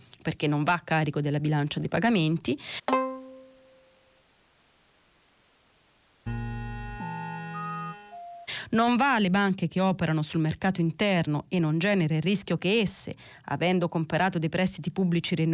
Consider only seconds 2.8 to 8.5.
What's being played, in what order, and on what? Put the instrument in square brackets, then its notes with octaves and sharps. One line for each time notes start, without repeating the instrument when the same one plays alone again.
[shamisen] C4 C5
[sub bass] F#1 [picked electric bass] A#2 [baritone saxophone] G#3
[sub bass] E3 [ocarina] A5
[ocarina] D#6
F5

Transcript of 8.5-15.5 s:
non va alle banche che operano sul mercato interno e non genera il rischio che esse, avendo comperato dei prestiti pubblici